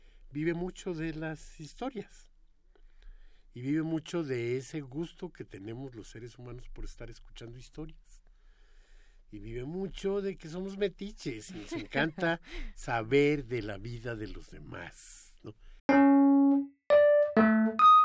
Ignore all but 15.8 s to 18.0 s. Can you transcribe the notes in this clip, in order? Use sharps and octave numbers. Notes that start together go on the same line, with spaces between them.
C#4
D5
A3
D#6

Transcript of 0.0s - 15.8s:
vive mucho de las historias y vive mucho de ese gusto que tenemos los seres humanos por estar escuchando historias. Y vive mucho de que somos metiches y nos encanta saber de la vida de los demás.